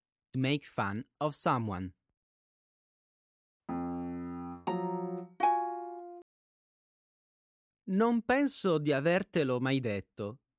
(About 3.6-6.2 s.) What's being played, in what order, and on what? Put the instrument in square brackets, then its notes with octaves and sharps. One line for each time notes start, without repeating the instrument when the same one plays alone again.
[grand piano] F2
[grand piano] F3 F#3 [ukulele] A#5
[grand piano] F4 [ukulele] F#4 G#5